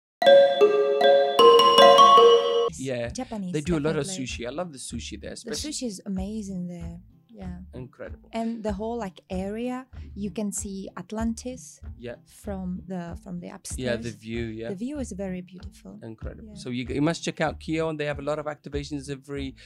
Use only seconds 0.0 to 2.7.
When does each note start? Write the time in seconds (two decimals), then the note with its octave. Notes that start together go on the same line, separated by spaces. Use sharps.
0.22 C#5 F5
0.61 G#4
1.01 C#5 F5
1.39 A#4 C6
1.59 C6
1.78 C#5 F5 C6
1.98 C#6
2.17 A#4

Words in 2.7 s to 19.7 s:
sushi. Yeah, Japanese. they do a lot of sushi. I love the sushi there, The sushi is amazing there. Yeah. incredible. And the whole like area, you can see Atlantis Yeah, from the from the upstairs. yeah, the view. Yeah, The view is very beautiful. incredible. Yeah. So you, you must check out Kyo, and they have a lot of activations every